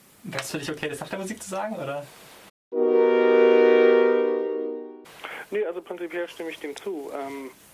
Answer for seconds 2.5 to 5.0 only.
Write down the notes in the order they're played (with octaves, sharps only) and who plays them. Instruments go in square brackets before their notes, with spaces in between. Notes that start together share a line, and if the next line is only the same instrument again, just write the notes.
[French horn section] B3 D#4 F#4 G4 A#4